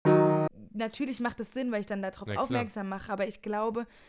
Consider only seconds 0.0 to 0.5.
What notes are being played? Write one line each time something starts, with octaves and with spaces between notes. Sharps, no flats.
D#3 F#3 D#4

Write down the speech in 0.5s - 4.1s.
Natürlich macht es Sinn, weil ich dann darauf Ja, aufmerksam mache, aber ich glaube,